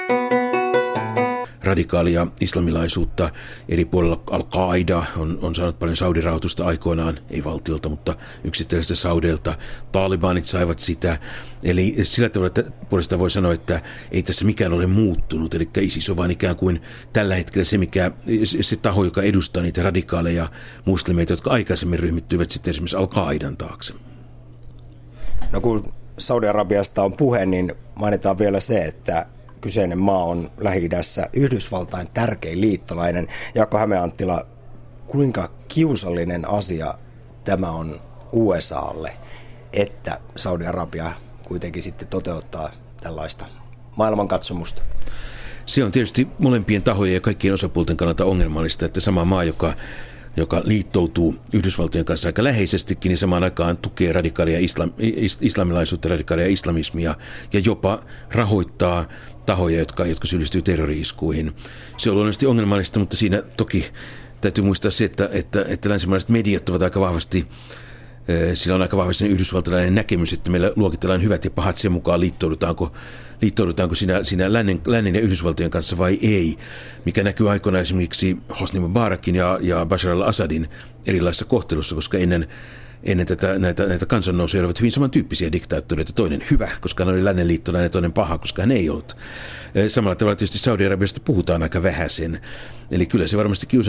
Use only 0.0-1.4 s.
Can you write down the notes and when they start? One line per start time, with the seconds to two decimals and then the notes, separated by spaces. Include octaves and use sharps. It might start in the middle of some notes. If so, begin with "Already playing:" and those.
Already playing: F#4
0.09 B3
0.31 B3
0.53 F#4
0.74 B4
0.95 A2
1.17 B3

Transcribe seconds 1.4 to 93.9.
radikaalia islamilaisuutta. Eri puolilla Al-Qaida on, on saanut paljon Saudi-rahoitusta aikoinaan, ei valtiolta, mutta yksittäisestä Saudelta. Talibanit saivat sitä. Eli sillä tavalla että puolesta voi sanoa, että ei tässä mikään ole muuttunut. Eli ISIS on vain ikään kuin tällä hetkellä se, mikä, se taho, joka edustaa niitä radikaaleja muslimeita, jotka aikaisemmin ryhmittyivät sitten esimerkiksi Al-Qaidan taakse. No kun Saudi-Arabiasta on puhe, niin mainitaan vielä se, että kyseinen maa on lähi Yhdysvaltain tärkein liittolainen. Jaakko Hämeenanttila, kuinka kiusallinen asia tämä on USAlle, että Saudi-Arabia kuitenkin sitten toteuttaa tällaista maailmankatsomusta? Se on tietysti molempien tahojen ja kaikkien osapuolten kannalta ongelmallista, että sama maa, joka joka liittoutuu Yhdysvaltojen kanssa aika läheisestikin, niin samaan aikaan tukee radikaalia islam, islamilaisuutta, radikaalia islamismia ja jopa rahoittaa tahoja, jotka, jotka syyllistyy terrori-iskuihin. Se on luonnollisesti ongelmallista, mutta siinä toki täytyy muistaa se, että, että, että länsimaalaiset mediat ovat aika vahvasti sillä on aika vahvasti yhdysvaltalainen näkemys, että meillä luokitellaan hyvät ja pahat sen mukaan liittoudutaanko, liittoudutaanko siinä, siinä lännen, lännen ja Yhdysvaltojen kanssa vai ei, mikä näkyy aikoinaan esimerkiksi Hosni Mubarakin ja, ja Bashar al-Assadin erilaisessa kohtelussa, koska ennen ennen tätä, näitä, näitä kansannousuja olivat hyvin samantyyppisiä diktaattoreita. Toinen hyvä, koska hän oli lännen liittolainen, ja toinen paha, koska hän ei ollut. Samalla tavalla tietysti Saudi-Arabiasta puhutaan aika vähäisen. Eli kyllä se varmasti